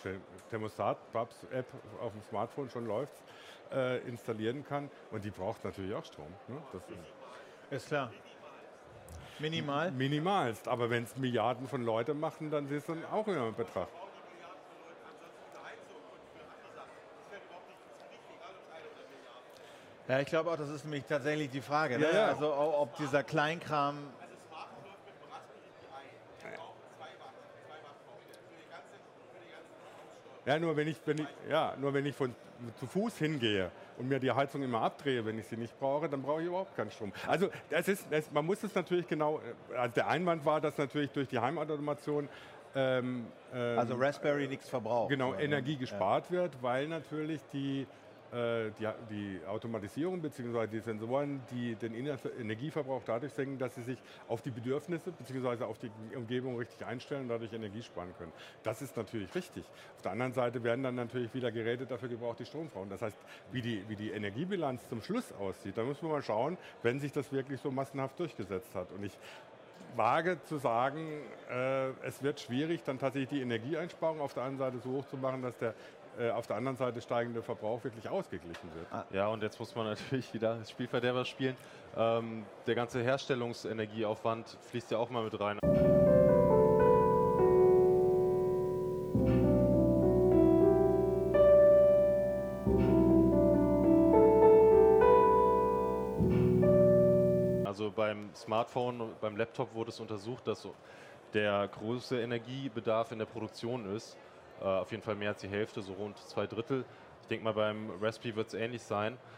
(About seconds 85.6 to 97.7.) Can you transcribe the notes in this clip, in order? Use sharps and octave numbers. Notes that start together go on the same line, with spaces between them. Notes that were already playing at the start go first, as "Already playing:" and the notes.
E1 D2 C3 F#3 D5
D5
C5
B4
A4
B4
F#4
C2 B2 F#3 C4
D4
E4
F#4
E4
G4
D5
C2 B2 F#3 G4
E4
E4
D4
D4
E4
A4
A4
G4
B4
E2 B2 F#3
D5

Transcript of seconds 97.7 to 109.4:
Also beim Smartphone, beim Laptop wurde es untersucht, dass der große Energiebedarf in der Produktion ist. Äh, auf jeden Fall mehr als die Hälfte, so rund zwei Drittel. Ich denke mal, beim Raspberry wird es ähnlich sein.